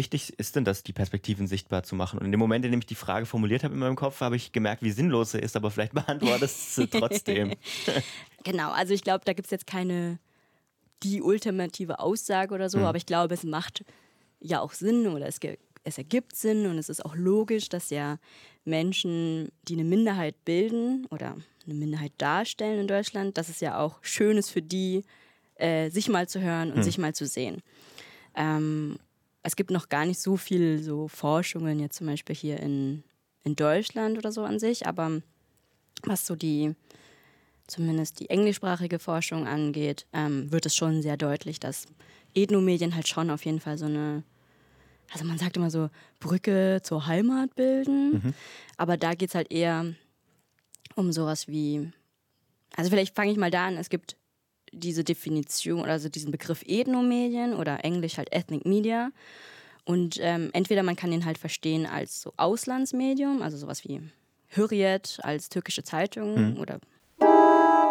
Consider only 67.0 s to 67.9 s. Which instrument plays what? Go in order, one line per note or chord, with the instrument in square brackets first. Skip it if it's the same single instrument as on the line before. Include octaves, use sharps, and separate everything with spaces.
[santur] D#4 G4 G#4 [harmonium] E4